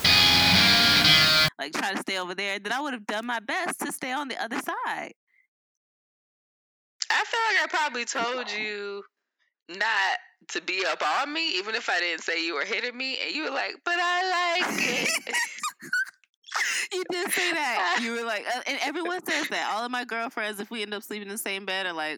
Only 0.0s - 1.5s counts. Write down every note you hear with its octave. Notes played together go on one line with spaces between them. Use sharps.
F2 G#4
G2 A#3
D#3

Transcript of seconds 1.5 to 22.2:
Like, try to stay over there. Then I would have done my best to stay on the other side. I feel like I probably told you not to be up on me, even if I didn't say you were hitting me, and you were like, "But I like it." you did say that. You were like, uh, and everyone says that. All of my girlfriends, if we end up sleeping in the same bed, are like,